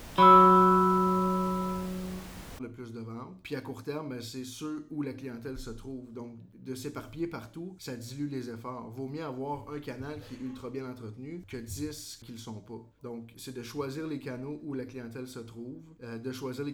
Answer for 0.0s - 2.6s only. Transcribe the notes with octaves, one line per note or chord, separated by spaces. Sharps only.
F#3 B5 E6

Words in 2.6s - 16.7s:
le plus de ventes. Puis à court terme, ben, c'est ceux où la clientèle se trouve. Donc de s'éparpiller partout, ça dilue les efforts. Vaut mieux avoir un canal qui est ultra bien entretenu que 10 qui le sont pas. Donc c'est de choisir les canaux où la clientèle se trouve, euh, de choisir les